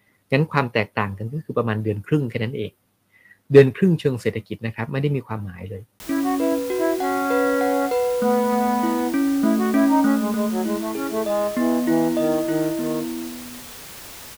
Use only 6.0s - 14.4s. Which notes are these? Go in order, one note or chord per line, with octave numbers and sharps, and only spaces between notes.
C#4 E4
F#4
E4 B4
F#4
E4
C#4 F#5
B4
F#5
B4
A3 B3
A3
E4
C#4
A3 E4
F#4
C#4 E4
D#4
A3 C#4
G#3
G#3 A3
F#3
G#3 E4
A3
C#4 G#4
A3
G#3 D#5
E3 B3
E3 E4
D#3 D#5
D#3 E4
D#3 B3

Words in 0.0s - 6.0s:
งั้นความแตกต่างกันก็คือประมาณเดือนครึ่งแค่นั้นเองเดือนครึ่งเชิงเศรษฐกิจนะครับไม่ได้มีความหมายเลย